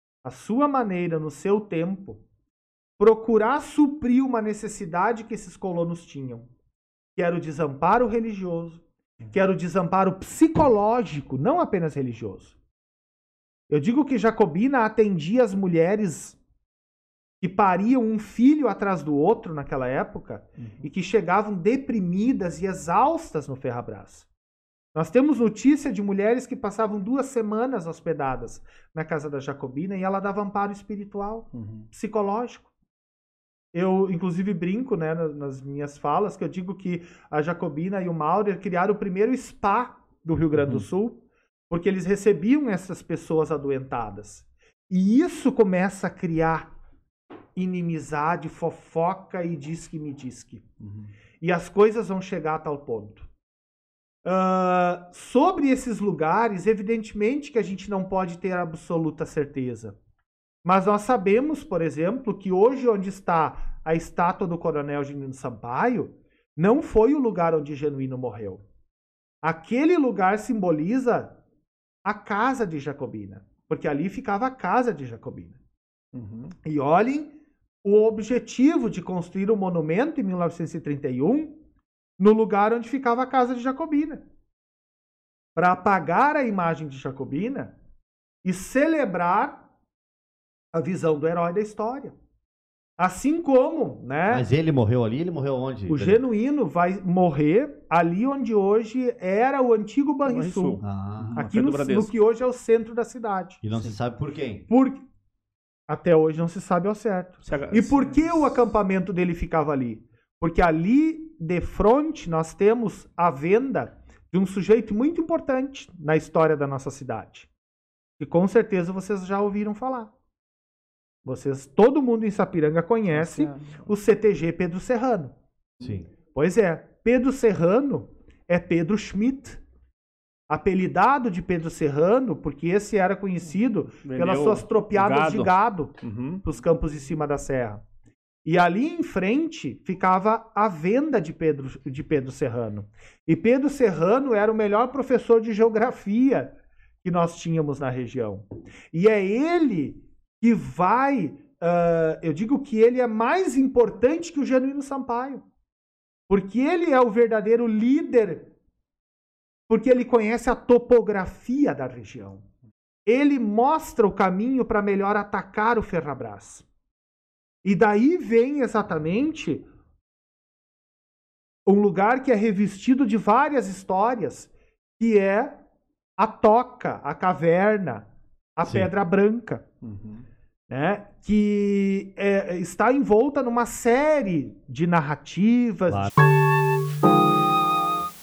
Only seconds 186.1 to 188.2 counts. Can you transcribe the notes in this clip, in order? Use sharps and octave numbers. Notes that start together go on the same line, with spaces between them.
D3 G4 A5 C#6 G#6
D#3 F3 G#3 G5 D#6